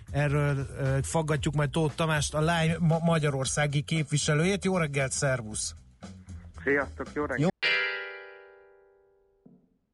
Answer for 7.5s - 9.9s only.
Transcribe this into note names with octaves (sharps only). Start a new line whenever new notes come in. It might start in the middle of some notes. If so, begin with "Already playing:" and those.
G4 G#4 A#4 B4 D5 E5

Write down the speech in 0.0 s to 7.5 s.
erről uh, faggatjuk majd Tóth Tamást, a Lime ma- magyarországi képviselőjét. Jó reggelt, szervusz! Sziasztok, jó reggelt!